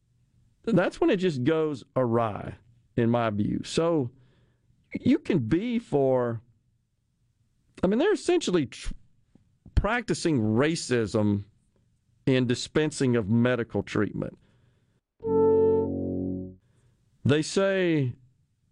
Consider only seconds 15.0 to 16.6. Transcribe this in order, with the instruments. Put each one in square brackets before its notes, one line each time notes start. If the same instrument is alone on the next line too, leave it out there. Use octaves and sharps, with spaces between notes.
[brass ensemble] F#1 F#2 F#3 A4